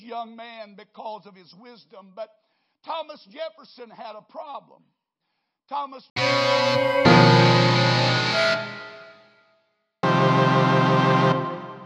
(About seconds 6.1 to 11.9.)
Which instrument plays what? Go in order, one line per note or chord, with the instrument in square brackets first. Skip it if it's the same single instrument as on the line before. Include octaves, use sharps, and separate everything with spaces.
[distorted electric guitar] B2 [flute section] C#4 C5 B5
[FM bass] B2 [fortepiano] D#3 F3 [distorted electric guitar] G#3 D4
[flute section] E5 F6
[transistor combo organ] C3 D#3 F3 G3 G4 C5